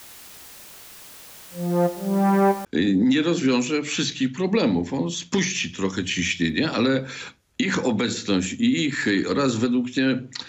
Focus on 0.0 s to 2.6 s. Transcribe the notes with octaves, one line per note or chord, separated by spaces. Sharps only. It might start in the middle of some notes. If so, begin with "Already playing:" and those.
F3
G3